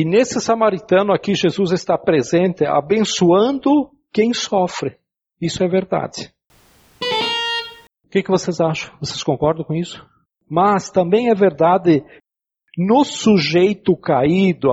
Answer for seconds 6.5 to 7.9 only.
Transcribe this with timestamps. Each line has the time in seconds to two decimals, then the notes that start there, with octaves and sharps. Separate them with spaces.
7.02 B4
7.12 A4
7.22 A#4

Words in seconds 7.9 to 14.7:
O que, que vocês acham? Vocês concordam com isso? Mas também é verdade, no sujeito caído